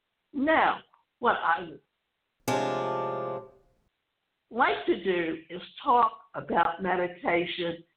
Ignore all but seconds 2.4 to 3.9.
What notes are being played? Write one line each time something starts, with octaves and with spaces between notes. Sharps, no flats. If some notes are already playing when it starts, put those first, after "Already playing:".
A2 C3 F3 G#3 D4 F4